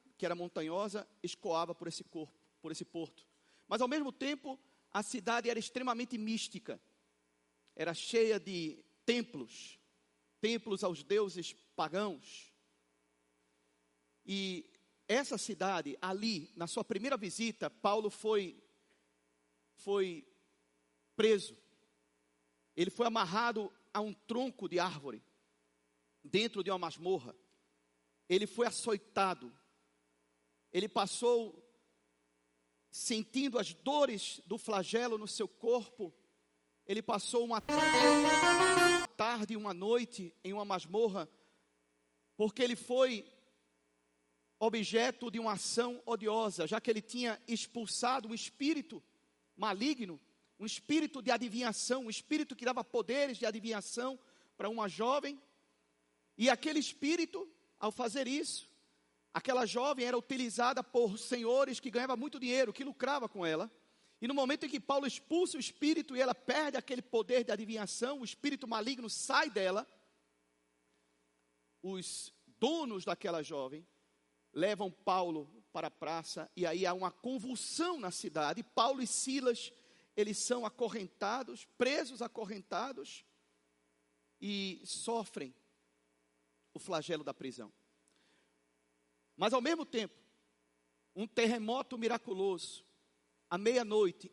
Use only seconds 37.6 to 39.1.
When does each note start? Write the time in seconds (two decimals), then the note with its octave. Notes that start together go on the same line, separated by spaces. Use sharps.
37.69 D4
37.77 D#4
37.93 B3
38.00 D4
38.25 D#4
38.42 F4
38.59 F#4
38.77 F4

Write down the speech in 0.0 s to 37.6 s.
que era montanhosa, escoava por esse corpo, por esse porto. Mas ao mesmo tempo, a cidade era extremamente mística. Era cheia de templos, templos aos deuses pagãos. E essa cidade, ali, na sua primeira visita, Paulo foi, foi preso. Ele foi amarrado a um tronco de árvore, dentro de uma masmorra. Ele foi açoitado. Ele passou sentindo as dores do flagelo no seu corpo. Ele passou uma